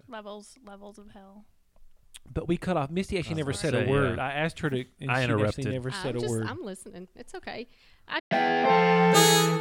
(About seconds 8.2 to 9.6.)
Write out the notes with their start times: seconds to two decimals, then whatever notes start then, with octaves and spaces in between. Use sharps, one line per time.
8.32 B3 E5 G5
8.65 F3 A4 C5
9.14 E3 G#4 D#6